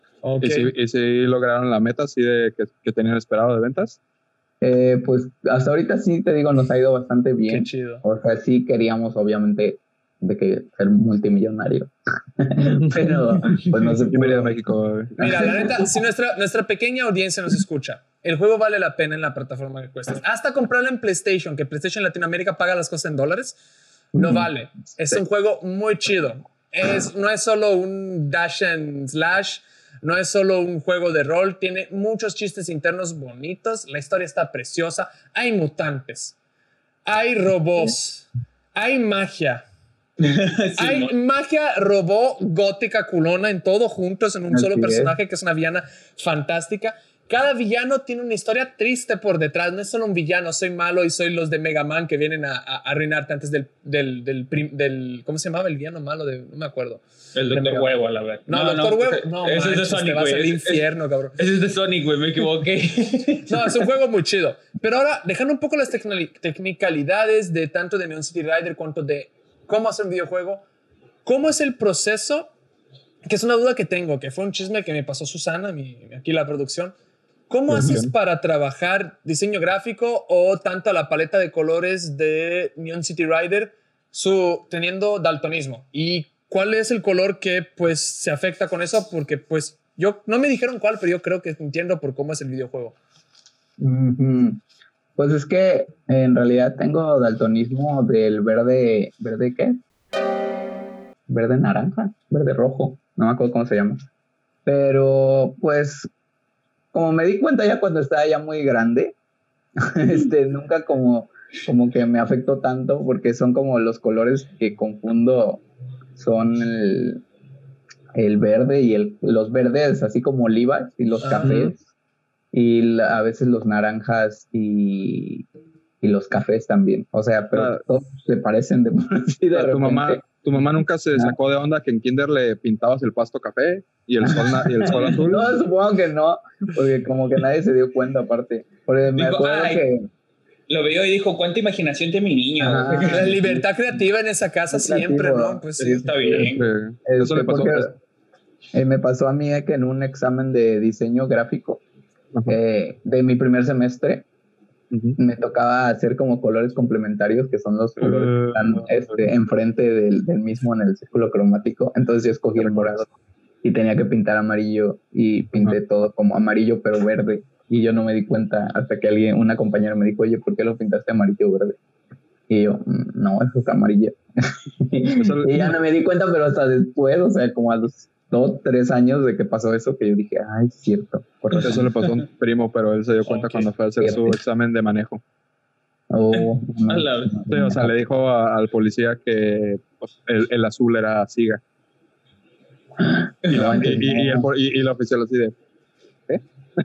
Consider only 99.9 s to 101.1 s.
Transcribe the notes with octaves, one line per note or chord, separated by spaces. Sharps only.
F3 G3 A#3 C4 G4 C#5 D#5 E5